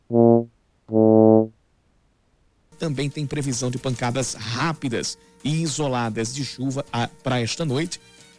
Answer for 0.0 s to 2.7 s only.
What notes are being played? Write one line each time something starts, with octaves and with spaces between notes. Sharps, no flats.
A#2
A2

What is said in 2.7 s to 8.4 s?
também tem previsão de pancadas rápidas e isoladas de chuva para esta noite.